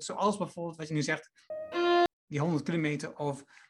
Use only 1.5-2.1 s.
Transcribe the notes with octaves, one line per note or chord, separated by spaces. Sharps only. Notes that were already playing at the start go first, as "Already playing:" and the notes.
Already playing: D#5
F4